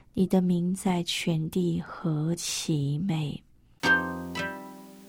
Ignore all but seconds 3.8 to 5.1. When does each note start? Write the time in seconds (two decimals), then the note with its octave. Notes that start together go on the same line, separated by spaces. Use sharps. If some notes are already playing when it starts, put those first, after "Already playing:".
3.83 F2 D#4 G4 C5 C6
4.35 G3 E5 B5